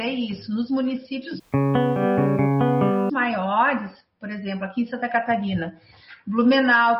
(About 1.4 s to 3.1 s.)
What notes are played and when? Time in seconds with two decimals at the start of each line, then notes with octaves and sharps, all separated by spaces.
1.54 C#3
1.75 B3
1.96 G3
2.18 C#3
2.39 C#3
2.61 B3
2.81 G3